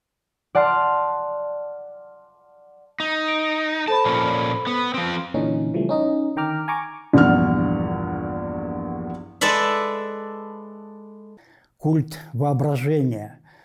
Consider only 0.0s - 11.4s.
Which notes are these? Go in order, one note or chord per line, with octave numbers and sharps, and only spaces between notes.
D5 F#5 A5 C6 F6
D#4
D7
A4 C5 A5 B5
A#2 F3 C#4
B3
F3 C4
A#2 D3 E3 C#4 D#4
C#3 E3 F3 G3 A3
C#4 D#4 D#5
D3 D#3 G5 A#5 D6 F6
G#5 A#5 C#6 D6
A#1 E2 G2 F#5 F6
G#3 A4 B4 D5 E5